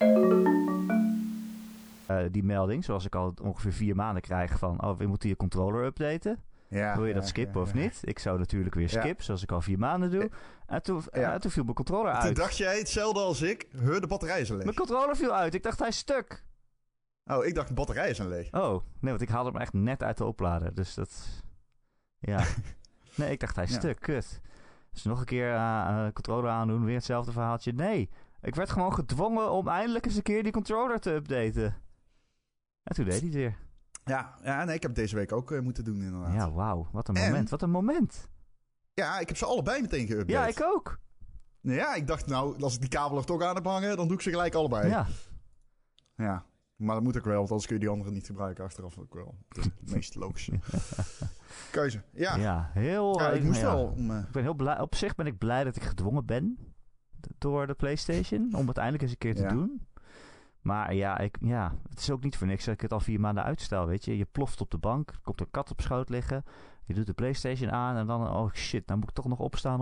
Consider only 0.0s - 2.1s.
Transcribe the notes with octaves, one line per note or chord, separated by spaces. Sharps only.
A3 C5 D#5
F#4
F#3
F#4 A4
D4
F#3
A3